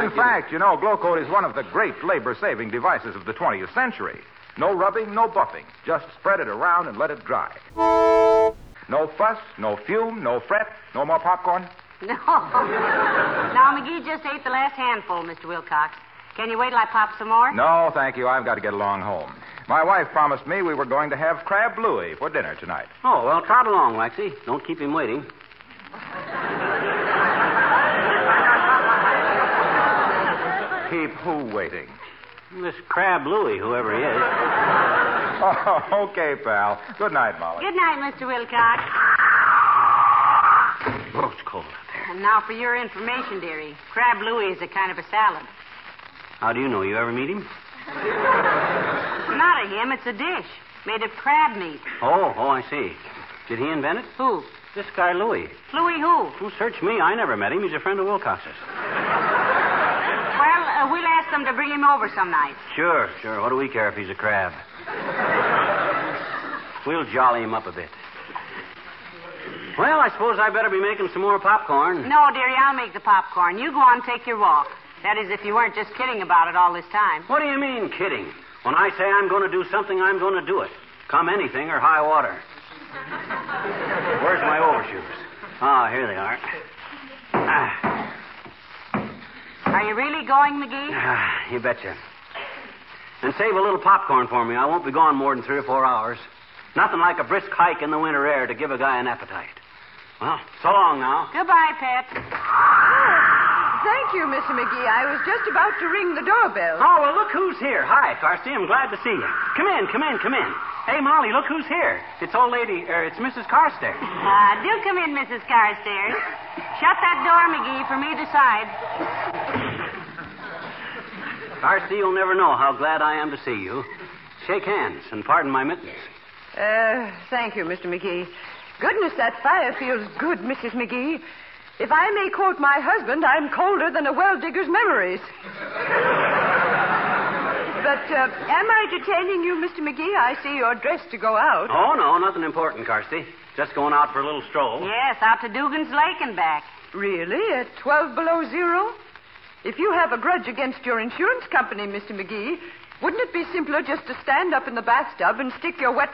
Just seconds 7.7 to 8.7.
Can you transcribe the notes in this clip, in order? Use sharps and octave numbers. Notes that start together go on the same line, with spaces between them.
E4 A4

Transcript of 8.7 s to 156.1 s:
No fuss, no fume, no fret, no more popcorn. No. now, McGee just ate the last handful, Mr. Wilcox. Can you wait till I pop some more? No, thank you. I've got to get along home. My wife promised me we were going to have crab louis for dinner tonight. Oh, well, trot along, Waxy. Don't keep him waiting. Keep who waiting? This Crab Louie, whoever he is. Oh, okay, pal. Good night, Molly. Good night, Mr. Wilcox. Oh, it's cold out there. And now for your information, dearie. Crab Louie is a kind of a salad. How do you know? You ever meet him? Not a him, it's a dish made of crab meat. Oh, oh, I see. Did he invent it? Who? This guy, Louie. Louie who? Who search me? I never met him. He's a friend of Wilcox's. Well, uh, we'll ask them to bring him over some night. Sure, sure. What do we care if he's a crab? We'll jolly him up a bit. Well, I suppose I better be making some more popcorn. No, dearie, I'll make the popcorn. You go on and take your walk. That is, if you weren't just kidding about it all this time. What do you mean, kidding? When I say I'm going to do something, I'm going to do it. Come anything or high water. Where's my overshoes? Ah, here they are. Ah, Are you really going, McGee? ah, you betcha. And save a little popcorn for me. I won't be gone more than three or four hours. Nothing like a brisk hike in the winter air to give a guy an appetite. Well, so long now. Goodbye, Pet. Thank you, Mr. McGee. I was just about to ring the doorbell. Oh, well, look who's here. Hi, Carsey. I'm glad to see you. Come in, come in, come in. Hey, Molly, look who's here. It's old lady, er, it's Mrs. Carstairs. Uh, do come in, Mrs. Carstairs. Shut that door, McGee, from either side. Carsey, you'll never know how glad I am to see you. Shake hands and pardon my mittens. Uh, thank you, Mr. McGee. Goodness, that fire feels good, Mrs. McGee. If I may quote my husband, I'm colder than a well digger's memories. but uh, am I detaining you, Mr. McGee? I see you're dressed to go out. Oh, no, nothing important, Carsey. Just going out for a little stroll. Yes, out to Dugan's Lake and back. Really? At 12 below zero? If you have a grudge against your insurance company, Mr. McGee, wouldn't it be simpler just to stand up in the bathtub and stick your wet